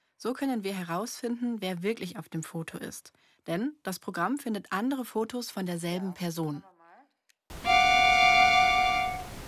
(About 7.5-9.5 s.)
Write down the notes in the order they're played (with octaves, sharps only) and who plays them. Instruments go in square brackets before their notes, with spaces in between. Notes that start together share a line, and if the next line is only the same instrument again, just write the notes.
[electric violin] F5 D6 [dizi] F#5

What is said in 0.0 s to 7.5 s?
So können wir herausfinden, wer wirklich auf dem Foto ist. Denn das Programm findet andere Fotos von derselben Person.